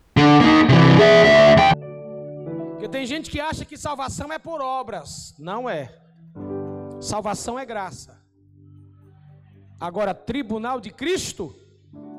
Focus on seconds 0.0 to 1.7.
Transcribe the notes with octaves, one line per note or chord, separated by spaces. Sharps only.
D3
A#3 D#4
C3 E3
G#4 E5
D2 E5
D#2 G5